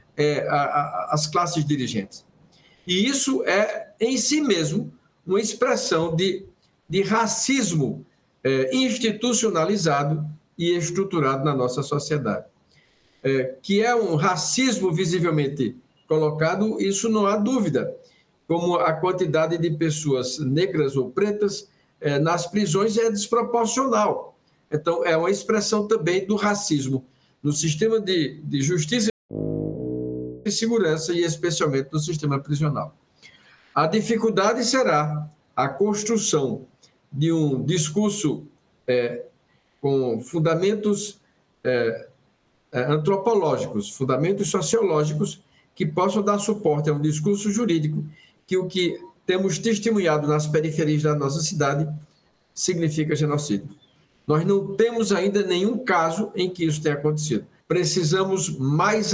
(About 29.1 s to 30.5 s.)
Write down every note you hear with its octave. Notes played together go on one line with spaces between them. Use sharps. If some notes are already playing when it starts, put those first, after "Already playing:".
G#1
B1